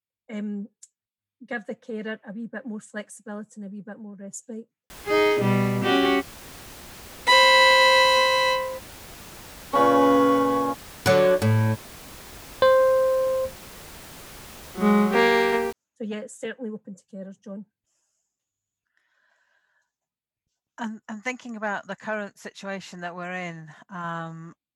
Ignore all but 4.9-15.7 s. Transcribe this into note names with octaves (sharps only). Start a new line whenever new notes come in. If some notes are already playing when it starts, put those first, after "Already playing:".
D#4 G#4
B2 G3
C#4 F#4 G4
C5 B5
A#2 C#3 C#4 B4 C#6
D3 F#3
A2
C5
F#3 G#3
A#3 G4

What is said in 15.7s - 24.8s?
So yeah, it's certainly open to carers, John. And, and thinking about the current situation that we're in, um,